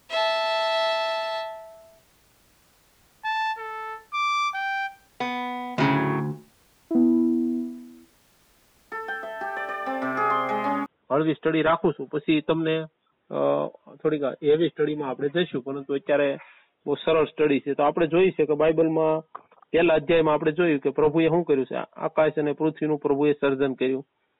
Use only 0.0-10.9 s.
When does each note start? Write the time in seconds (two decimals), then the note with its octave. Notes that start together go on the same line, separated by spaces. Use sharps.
0.10 E5 A5
3.25 A5
3.58 A4
4.14 D6
4.54 G5
5.20 B3
5.78 D2 A2 C#3 F#3
6.91 B3 E4
8.92 A4
9.08 G5
9.23 E5
9.41 G4
9.56 D5
9.68 D5
9.86 C4
10.02 C3
10.17 G#4
10.30 C6
10.49 G#3
10.64 C#4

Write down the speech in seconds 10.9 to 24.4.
હળવી સ્ટડી રાખું છું. પછી તમને થોડીક હેવી સ્ટડીમાં આપણે જઈશું, પરંતુ અત્યારે બહુ સરળ સ્ટડી છે. તો આપણે જોઈ કે બાઇબલમાં પહેલા અધ્યાયમાં આપણે જોયું કે પ્રભુએ શું કર્યું છે? આકાશ અને પૃથ્વીનું પ્રભુએ સર્જન કર્યું.